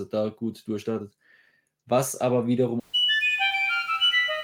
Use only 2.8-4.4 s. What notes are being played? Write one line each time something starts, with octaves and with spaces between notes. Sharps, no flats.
F#7
A6
D#7
G5
D7
F6
E6
F#7
B6
D#5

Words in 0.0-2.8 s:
er da gut durchstartet. Was aber wiederum